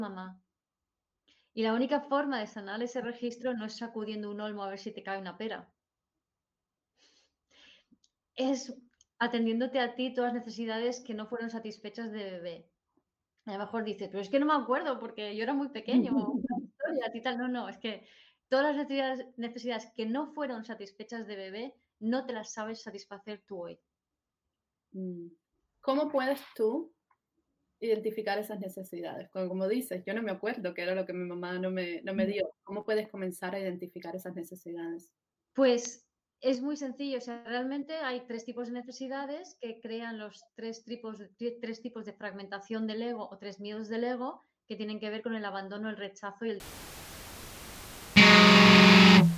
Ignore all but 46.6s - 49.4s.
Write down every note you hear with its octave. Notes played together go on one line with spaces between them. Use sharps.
F#3 G#3